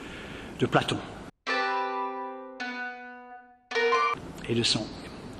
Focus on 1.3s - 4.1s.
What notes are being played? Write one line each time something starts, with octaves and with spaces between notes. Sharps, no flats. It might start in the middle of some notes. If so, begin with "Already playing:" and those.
C4 G4 B4 A5
B3
B3 A#4
C6 D6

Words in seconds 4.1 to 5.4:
et de son